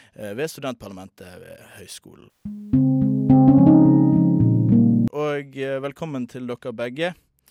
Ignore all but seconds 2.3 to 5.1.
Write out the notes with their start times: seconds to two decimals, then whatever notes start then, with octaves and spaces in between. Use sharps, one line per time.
2.45 G#3
2.73 C#3 C4
3.02 G#3
3.29 C#3 C4
3.48 C#4
3.58 F3 G#3
3.67 D#4
3.85 C#3
4.13 F3 G#3
4.40 A#2
4.69 G3 A#3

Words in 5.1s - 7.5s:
Og velkommen til dere begge.